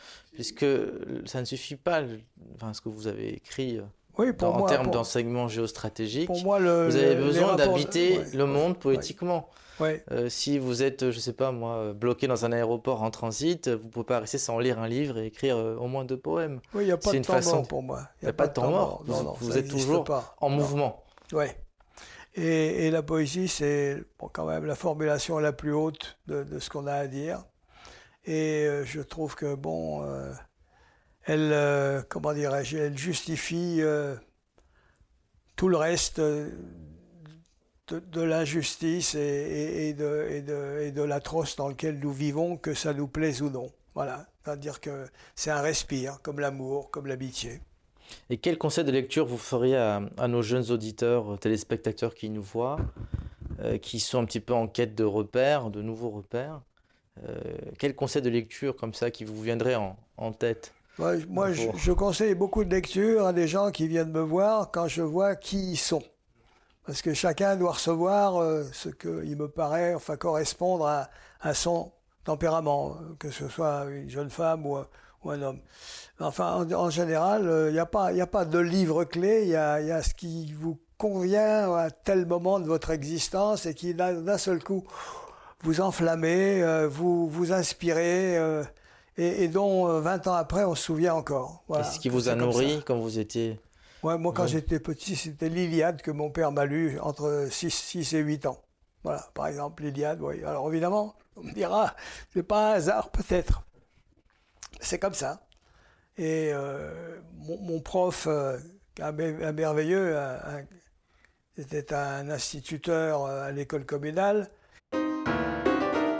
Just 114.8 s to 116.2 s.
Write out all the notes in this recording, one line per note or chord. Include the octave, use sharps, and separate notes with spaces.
C4 D#4
D2 A#2 E3
C4 C#4 D#4 F#4
G4 D5
D4 D#4 A#4 E5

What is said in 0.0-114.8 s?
puisque ça ne suffit pas, enfin ce que vous avez écrit euh, oui, pour en termes d'enseignement géostratégique, pour moi, le, vous avez besoin d'habiter le monde poétiquement. Ouais. Euh, si vous êtes, je sais pas moi, bloqué dans un aéroport en transit, vous pouvez pas rester sans lire un livre et écrire euh, au moins deux poèmes. Oui, il n'y a pas de temps façon... mort pour moi. Il n'y a, pas de temps mort. Non, non, vous, êtes toujours pas. en mouvement. Oui. Et, et, la poésie, c'est bon, quand même la formulation la plus haute de, de ce qu'on a à dire. Et euh, je trouve que bon. Elle, euh, comment dirais-je, elle justifie euh, tout le reste euh, de, l'injustice et, de, et, l'atroce dans lequel nous vivons, que ça nous plaise ou non. Voilà, c'est-à-dire que c'est un respire, comme l'amour, comme l'amitié. Et quel conseil de lecture vous feriez à, nos jeunes auditeurs, téléspectateurs qui nous voient, qui sont un petit peu en quête de repères, de nouveaux repères euh, Quel conseil de lecture comme ça qui vous viendrait en, en tête? Moi, je, je, conseille beaucoup de lectures à des gens qui viennent me voir quand je vois qui ils sont. Parce que chacun doit recevoir euh, ce qu'il me paraît, enfin, correspondre à, à, son tempérament, que ce soit une jeune femme ou, ou un homme. Enfin, en, en général, il euh, n'y a, pas, a pas de livre clé, il y a, y a ce qui vous convient à tel moment de votre existence et qui, d'un seul coup, vous enflammez, euh, vous vous inspirez et, et, dont 20 euh, ans après, on se souvient encore. Voilà, Qu'est-ce qui vous a nourri quand vous étiez ouais, Moi, quand j'étais petit, c'était l'Iliade que mon père m'a lu entre 6, 6 et 8 ans. Voilà, par exemple, l'Iliade, oui. Alors évidemment, on me dira, c'est pas un hasard, peut-être. C'est comme ça. Et euh, mon, mon, prof, euh, un, merveilleux, c'était un instituteur euh, à l'école communale,